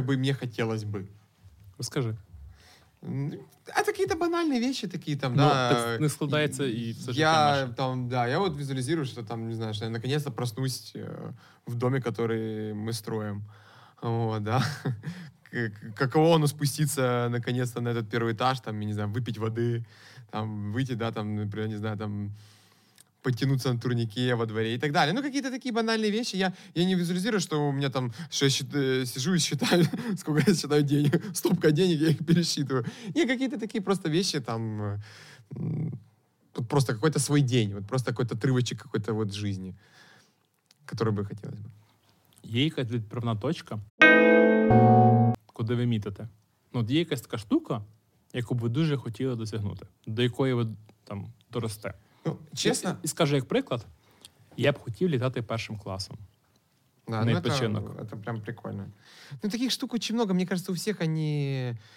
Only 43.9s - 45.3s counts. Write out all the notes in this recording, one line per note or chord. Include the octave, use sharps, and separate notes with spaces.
E3 A3 C4 D#4
A#2 F#4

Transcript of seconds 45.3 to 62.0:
куди ви мітите. Ну, от є якась така штука, яку б ви дуже хотіли досягнути, до якої ви там доросте. Ну, честно, І, і скажу як приклад, я б хотів літати першим класом. Да, На ну отпочинок. это, это прям прикольно. Ну, таких штук очень много. Мне кажется, у всех они